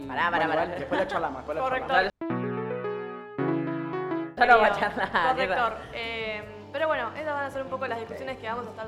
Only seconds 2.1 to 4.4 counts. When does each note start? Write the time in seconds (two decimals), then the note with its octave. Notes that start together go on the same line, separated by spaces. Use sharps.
2.21 E4
2.30 B2 F#3 F#4
2.43 G#4
2.57 A4
2.70 B4
2.84 G#4
3.38 C#3 E3 F#4
3.48 E4
3.67 E4
3.93 F#4
4.11 E4